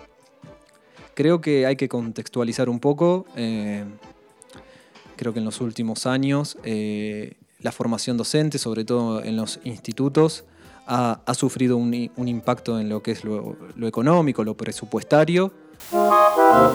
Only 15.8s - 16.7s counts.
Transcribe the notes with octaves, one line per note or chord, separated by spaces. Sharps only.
G#3 F4
D#5 G#5 C6 C#6 D#6
E4 G4 B4
D#2 C3 A#3 E5 F5 C6